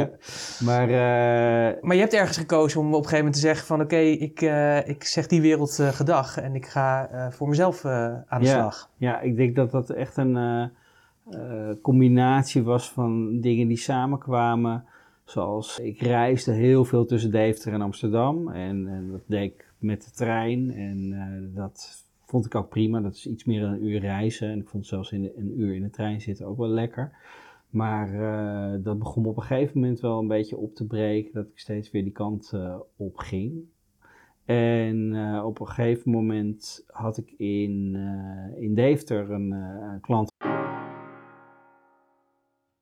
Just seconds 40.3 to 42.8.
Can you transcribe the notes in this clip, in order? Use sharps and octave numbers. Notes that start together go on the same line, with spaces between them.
A#2 D#3 G#3 C#4 F#4 G4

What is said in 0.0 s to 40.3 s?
Ja. Maar Maar je hebt ergens gekozen om op een gegeven moment te zeggen van... oké, ik, ik zeg die wereld gedag en ik ga voor mezelf aan de Ja. slag. Ja, ik denk dat dat echt een eh, eh, combinatie was van dingen die samenkwamen. Zoals ik reisde heel veel tussen Deventer en Amsterdam. En, en dat deed ik met de trein. En eh, dat vond ik ook prima. Dat is iets meer dan een uur reizen. En ik vond zelfs in de- een uur in de trein zitten ook wel lekker. Maar eh, dat begon me op een gegeven moment wel een beetje op te breken. Dat ik steeds weer die kant eh, op ging. En eh, op een gegeven moment had ik in, eh, in Deventer een eh, klant